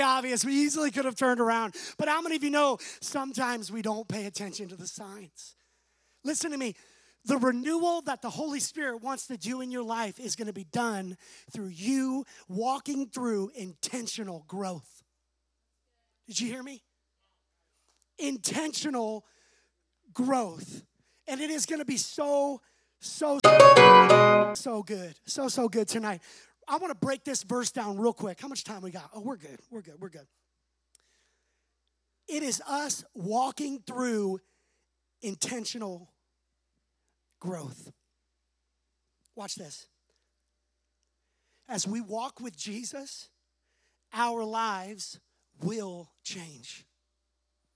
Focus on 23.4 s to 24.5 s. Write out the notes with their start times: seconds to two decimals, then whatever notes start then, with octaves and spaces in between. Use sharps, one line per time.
23.44 C#3 G#3 D#5
23.60 C#5
23.76 C#3 F#3 A#3 B4
24.09 B2 G#3 D#5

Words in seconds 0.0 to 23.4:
obvious. We easily could have turned around. But how many of you know sometimes we don't pay attention to the signs? Listen to me. The renewal that the Holy Spirit wants to do in your life is going to be done through you walking through intentional growth. Did you hear me? Intentional growth. And it is going to be so, so,